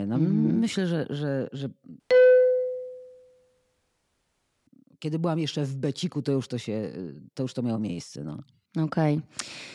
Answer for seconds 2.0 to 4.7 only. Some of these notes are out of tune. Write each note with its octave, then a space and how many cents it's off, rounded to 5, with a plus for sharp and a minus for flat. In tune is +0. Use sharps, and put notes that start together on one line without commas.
B4 +40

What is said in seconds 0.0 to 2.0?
No, Mhm. Myślę, że, że, że